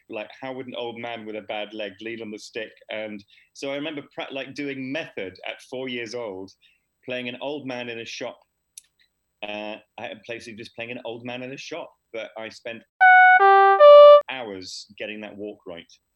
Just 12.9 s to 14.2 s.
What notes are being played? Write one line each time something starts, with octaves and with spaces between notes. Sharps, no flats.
F#5
G4
D5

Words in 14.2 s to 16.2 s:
hours getting that walk right.